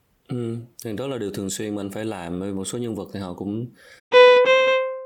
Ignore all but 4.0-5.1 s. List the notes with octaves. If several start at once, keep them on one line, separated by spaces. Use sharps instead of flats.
B4
C5